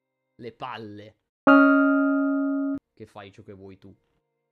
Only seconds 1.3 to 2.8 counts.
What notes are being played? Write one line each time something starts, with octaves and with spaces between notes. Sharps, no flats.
C#4 D#5 D#6 F6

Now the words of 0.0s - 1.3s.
Le palle